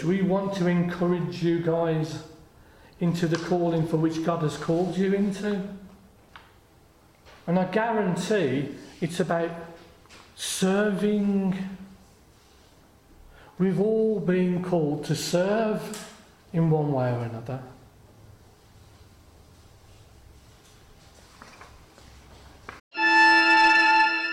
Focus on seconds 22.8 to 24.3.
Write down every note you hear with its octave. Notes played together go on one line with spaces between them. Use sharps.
E4 A5 F6 A6 E7